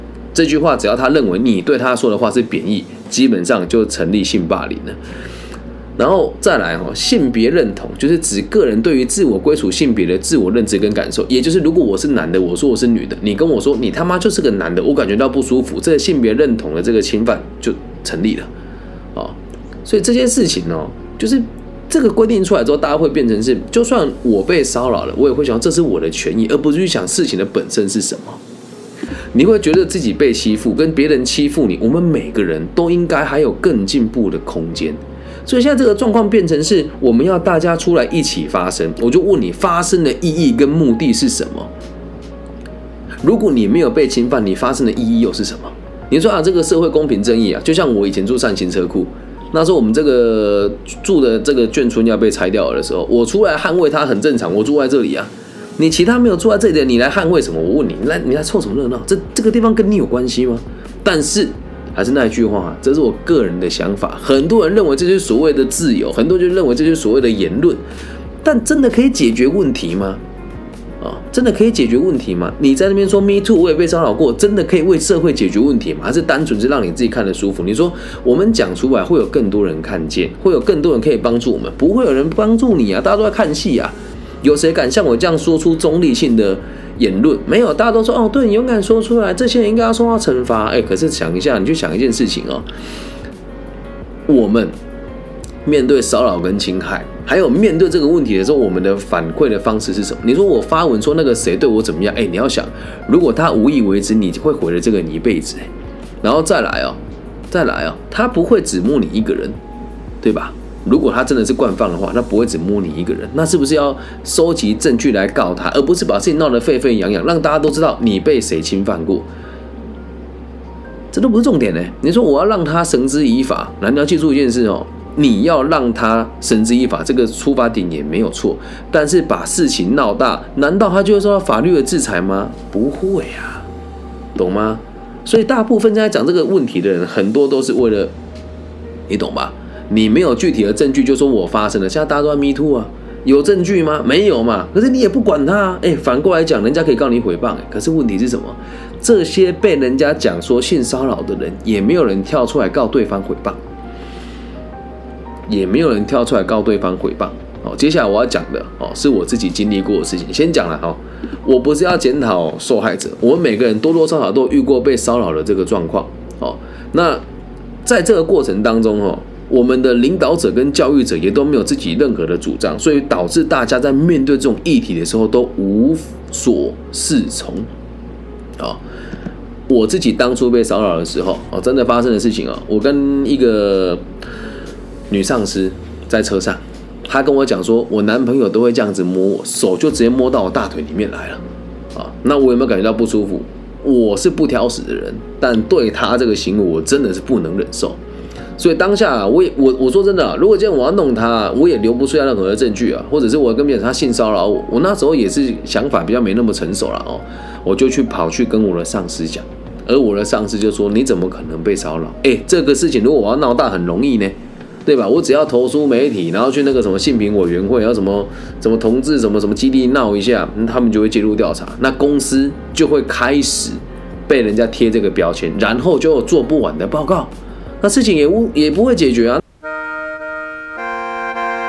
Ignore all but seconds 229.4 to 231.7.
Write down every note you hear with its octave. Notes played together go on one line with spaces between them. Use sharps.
D#4 A#4 D#5
D#4 A#4 D#5
A#3 F4 C5 G5
A#3 F4 C5 G5